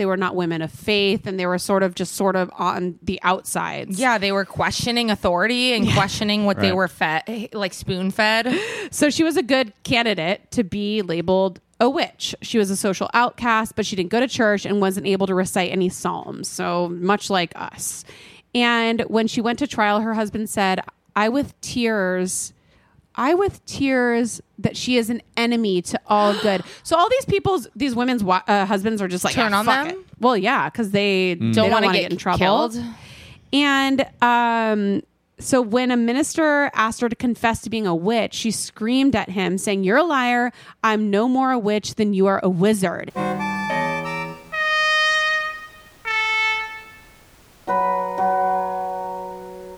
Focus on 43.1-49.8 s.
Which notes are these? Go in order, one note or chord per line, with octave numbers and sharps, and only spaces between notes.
G2 D#3 F#4 C5
A5 D6
E2 C#5 D#5
A#5 D6 E6
D#5
A4
F#3 B4 B5
F#3